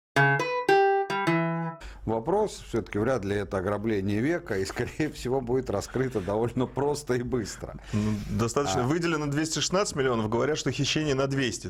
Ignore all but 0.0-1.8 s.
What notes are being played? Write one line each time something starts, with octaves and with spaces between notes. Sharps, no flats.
C#3
B4
G4
G3
E3